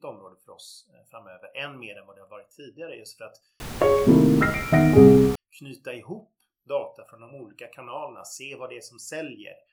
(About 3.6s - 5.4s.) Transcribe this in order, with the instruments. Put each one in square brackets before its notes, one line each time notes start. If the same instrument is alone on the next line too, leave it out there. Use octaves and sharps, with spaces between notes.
[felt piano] G#4 C#5
C3 D#3 A3 A#3 E4
D#5 E6 F6 A#6 C7
D7
E1 D#3 E5 F#5 A#6 D7
C2 G#4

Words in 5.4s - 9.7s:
knyta ihop data från de olika kanalerna, se vad det är som säljer,